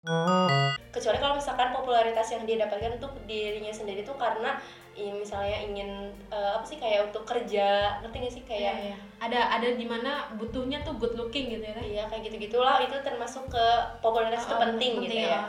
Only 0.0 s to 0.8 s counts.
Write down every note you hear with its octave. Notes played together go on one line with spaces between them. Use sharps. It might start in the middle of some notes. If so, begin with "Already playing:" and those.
E3 F#6
F#3 D#6
C#3 B6